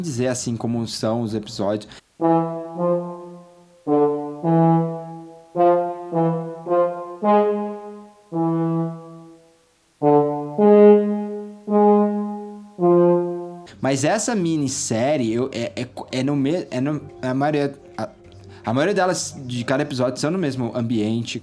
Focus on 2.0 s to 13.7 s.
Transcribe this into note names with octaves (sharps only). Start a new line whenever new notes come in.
E3
F3
D3
E3
F3
E3
F3
G#3
E3
D3
G#3
G#3
F3